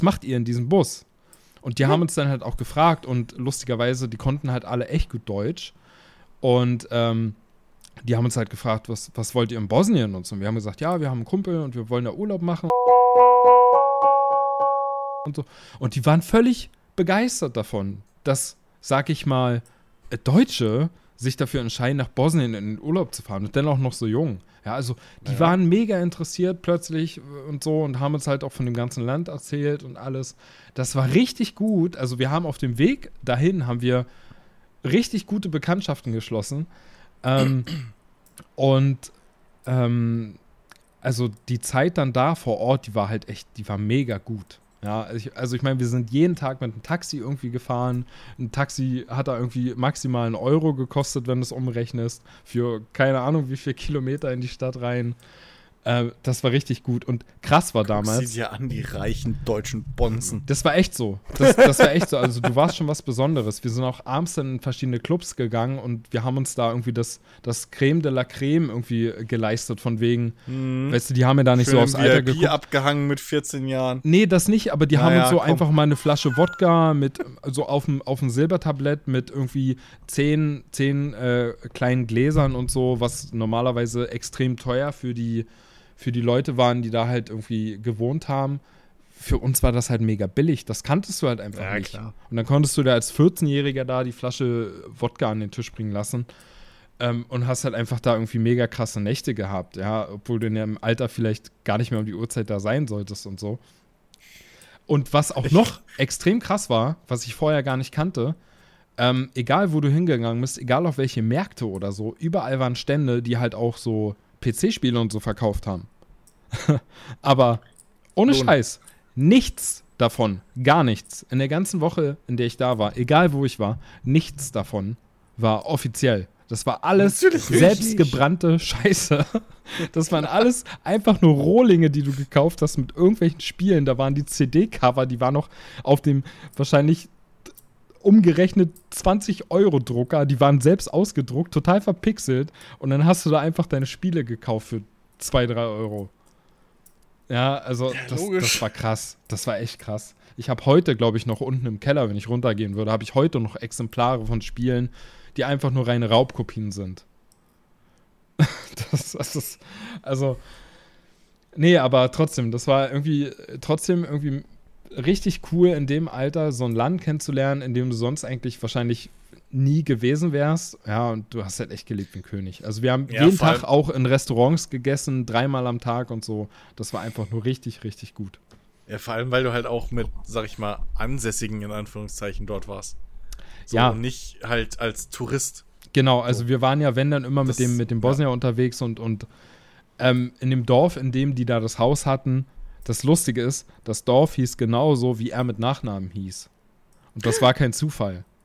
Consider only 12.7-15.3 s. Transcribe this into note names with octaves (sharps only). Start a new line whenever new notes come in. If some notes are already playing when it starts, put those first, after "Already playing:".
Already playing: B4 F#5 B5
B4 F#5 B5
B4 F#5 B5
B4 F#5 B5
C#5 G#5 C#6
C#5 G#5 C#6
C#5 G#5 C#6
C#5 G#5 C#6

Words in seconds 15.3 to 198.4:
und so. Und die waren völlig begeistert davon, dass, sag ich mal, Deutsche sich dafür entscheiden, nach Bosnien in den Urlaub zu fahren und dennoch noch so jung. Ja, also die Ja. waren mega interessiert plötzlich und so und haben uns halt auch von dem ganzen Land erzählt und alles. Das war richtig gut. Also wir haben auf dem Weg dahin haben wir richtig gute Bekanntschaften geschlossen. Ähm, und ähm, also die Zeit dann da vor Ort, die war halt echt, die war mega gut. Ja, also ich, also ich meine, wir sind jeden Tag mit einem Taxi irgendwie gefahren. Ein Taxi hat da irgendwie maximal einen Euro gekostet, wenn du es umrechnest, für keine Ahnung wie viele Kilometer in die Stadt rein. Äh, das war richtig gut. Und krass war damals. Sieh dir an, die reichen deutschen Bonzen. Das war echt so. Das, das war echt so. Also du warst schon was Besonderes. Wir sind auch abends in verschiedene Clubs gegangen und wir haben uns da irgendwie das, das Creme de la Creme irgendwie geleistet, von wegen, weißt du, die haben mir da nicht so aufs Alter geguckt. abgehangen mit 14 Jahren. Nee, das nicht, aber die haben Naja, uns so komm. einfach mal eine Flasche Wodka mit, so auf dem, auf dem Silbertablett mit irgendwie zehn, zehn äh, kleinen Gläsern und so, was normalerweise extrem teuer für die, für die Leute waren, die da halt irgendwie gewohnt haben. Für uns war das halt mega billig. Das kanntest du halt einfach Ja, nicht. klar. Und dann konntest du da als 14-Jähriger da die Flasche Wodka an den Tisch bringen lassen. Ähm, und hast halt einfach da irgendwie mega krasse Nächte gehabt, ja, obwohl du in dem Alter vielleicht gar nicht mehr um die Uhrzeit da sein solltest und so. Und was auch noch extrem krass war, was ich vorher gar nicht kannte, ähm, egal wo du hingegangen bist, egal auf welche Märkte oder so, überall waren Stände, die halt auch so PC-Spiele und so verkauft haben. Aber ohne Lohn. Scheiß, nichts davon, gar nichts, in der ganzen Woche, in der ich da war, egal wo ich war, nichts davon war offiziell. Das war alles Natürlich selbstgebrannte Scheiße. Das waren alles einfach nur Rohlinge, die du gekauft hast mit irgendwelchen Spielen. Da waren die CD-Cover, die waren noch auf dem wahrscheinlich umgerechnet 20 Euro Drucker. Die waren selbst ausgedruckt, total verpixelt. Und dann hast du da einfach deine Spiele gekauft für 2, 3 Euro. Ja, also das, logisch. das war krass. Das war echt krass. Ich habe heute, glaube ich, noch unten im Keller, wenn ich runtergehen würde, habe ich heute noch Exemplare von Spielen, die einfach nur reine Raubkopien sind. das, das ist, also, nee, aber trotzdem, das war irgendwie, trotzdem irgendwie richtig cool in dem Alter, so ein Land kennenzulernen, in dem du sonst eigentlich wahrscheinlich nie gewesen wärst. Ja, und du hast halt echt gelebt wie ein König. Also wir haben Ja, jeden Tag auch in Restaurants gegessen, dreimal am Tag und so. Das war einfach nur richtig, richtig gut. Ja, vor allem, weil du halt auch mit, sag ich mal, Ansässigen in Anführungszeichen dort warst. So, Ja. Und nicht halt als Tourist. Genau, also wir waren ja, wenn dann immer mit Das- dem, mit dem ja. Bosnier unterwegs und, und ähm, in dem Dorf, in dem die da das Haus hatten, das Lustige ist, das Dorf hieß genauso, wie er mit Nachnamen hieß. Und das war kein Zufall.